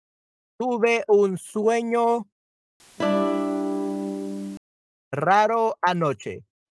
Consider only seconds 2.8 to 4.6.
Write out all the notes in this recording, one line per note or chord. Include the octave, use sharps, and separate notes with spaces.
G3 D4 E4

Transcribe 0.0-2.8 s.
tuve un sueño